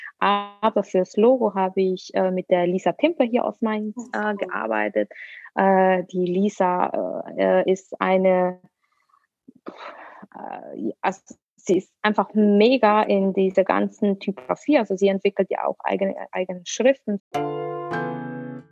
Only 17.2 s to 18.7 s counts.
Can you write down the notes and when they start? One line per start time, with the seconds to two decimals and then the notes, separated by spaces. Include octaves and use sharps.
17.34 D3 F4 B4 F5
17.91 C#3 E3 B3 A4 G6